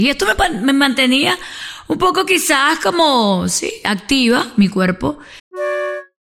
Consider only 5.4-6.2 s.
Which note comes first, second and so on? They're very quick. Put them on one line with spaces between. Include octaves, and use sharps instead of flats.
F#4 D5 C#5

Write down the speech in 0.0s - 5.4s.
Y esto me, me mantenía un poco quizás como, sí, activa mi cuerpo,